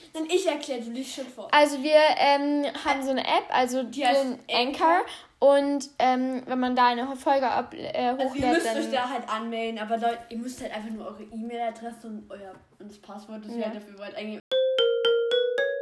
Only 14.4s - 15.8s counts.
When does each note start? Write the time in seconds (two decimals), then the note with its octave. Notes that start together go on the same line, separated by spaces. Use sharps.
14.52 C5
14.79 A#4
15.05 A#4
15.31 B4
15.58 C#5